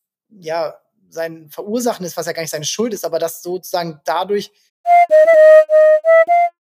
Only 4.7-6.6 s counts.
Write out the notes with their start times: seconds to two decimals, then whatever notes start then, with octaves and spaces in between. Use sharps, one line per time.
4.87 F5
5.11 D#5
5.26 E5
5.34 D#5
5.70 D#5
6.05 E5
6.28 F5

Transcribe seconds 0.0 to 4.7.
ja, sein Verursachen ist, was ja gar nicht seine Schuld ist, aber dass sozusagen dadurch